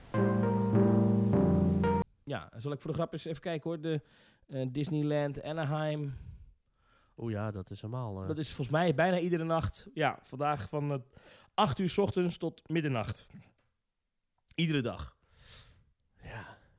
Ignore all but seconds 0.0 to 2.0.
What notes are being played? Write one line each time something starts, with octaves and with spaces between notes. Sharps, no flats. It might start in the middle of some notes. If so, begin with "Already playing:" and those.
A2 G3 C5
A#4
A2 G3
F2 D3 G3
A#4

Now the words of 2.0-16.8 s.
Ja, zal ik voor de grap eens even kijken hoor. De eh, Disneyland Anaheim. Oeh ja, dat is helemaal... eh, Dat is volgens mij bijna iedere nacht. Ja, vandaag van eh, 8 uur s ochtends tot middernacht. Iedere dag. Ja.